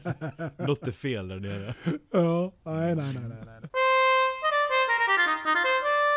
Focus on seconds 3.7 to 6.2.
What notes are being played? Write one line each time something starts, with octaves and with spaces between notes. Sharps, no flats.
C5
D#5
D5
C5
A#4
A#4
G4
F4
D#4
D#4
F4
C5
D5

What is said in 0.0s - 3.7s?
Något är fel där nere. Ja, nej, nej, nej, nej.